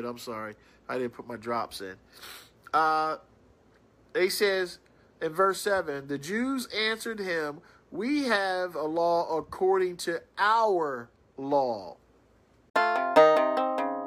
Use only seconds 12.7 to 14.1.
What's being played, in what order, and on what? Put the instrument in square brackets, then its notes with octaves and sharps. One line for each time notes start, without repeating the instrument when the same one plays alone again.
[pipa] A3 F4
C3
D#3 D#4
C3
C4
C#3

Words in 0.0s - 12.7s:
I'm sorry. I didn't put my drops in. Uh he says in verse 7, the Jews answered him, "We have a law according to our law."